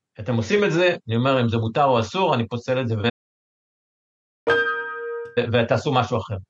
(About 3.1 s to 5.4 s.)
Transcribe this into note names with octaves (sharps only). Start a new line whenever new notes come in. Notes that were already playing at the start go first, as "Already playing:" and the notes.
A#4 D#6 G6